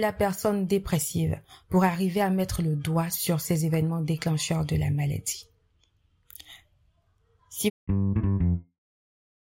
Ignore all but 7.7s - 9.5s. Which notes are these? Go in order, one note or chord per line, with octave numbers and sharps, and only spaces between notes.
G2
A2
G2
F2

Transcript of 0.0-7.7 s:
la personne dépressive pour arriver à mettre le doigt sur ces événements déclencheurs de la maladie. Si